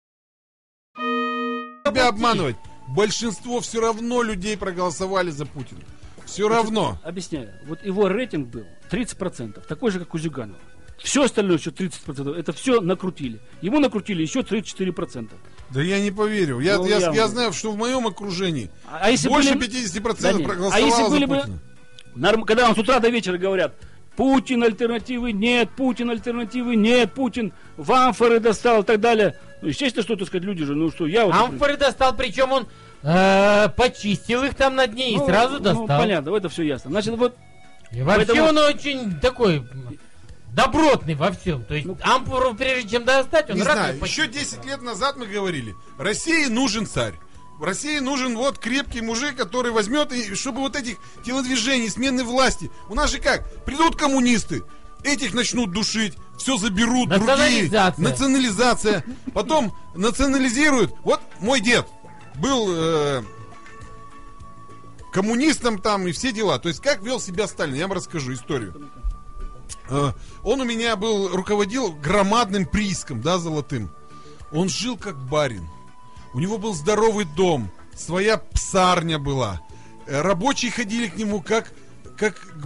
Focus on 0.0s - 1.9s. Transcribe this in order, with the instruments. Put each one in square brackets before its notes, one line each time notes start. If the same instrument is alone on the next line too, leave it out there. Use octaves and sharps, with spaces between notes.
[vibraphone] B3 A#4 [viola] D#5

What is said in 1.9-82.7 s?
по пути. обманывать. Большинство все равно людей проголосовали за Путина. Все равно. Объясняю. Вот его рейтинг был 30%, такой же, как у Зюганова. Все остальное, еще 30%, это все накрутили. Ему накрутили еще 34%. Да я не поверю. Я, Ну, я, явно. я знаю, что в моем окружении А, а если больше были- 50% Да нет. проголосовало А если были за бы, Путина. норм- когда вам с утра до вечера говорят, Путин альтернативы нет, Путин альтернативы нет, Путин в амфоры достал и так далее. Ну, естественно, что, так сказать, люди же, ну что, я вот... Амфоры достал, причем он э, почистил их там на дне и Ну, сразу ну, достал. понятно, это все ясно. Значит, вот И вообще Поэтому- он очень такой добротный во всем. То есть амфору, прежде чем достать, он Не знаю, еще почистил. 10 лет назад мы говорили, России нужен царь. В России нужен вот крепкий мужик, который возьмет, и чтобы вот этих телодвижений, смены власти. У нас же как? Придут коммунисты, этих начнут душить, все заберут, другие. Национализация. Национализация. Потом национализируют. Вот мой дед был э, коммунистом там и все дела. То есть как вел себя Сталин, я вам расскажу историю. Э, Он у меня был, руководил громадным прииском, да, золотым. Он жил как барин. У него был здоровый дом, своя псарня была. Э, Рабочие ходили к нему как, как к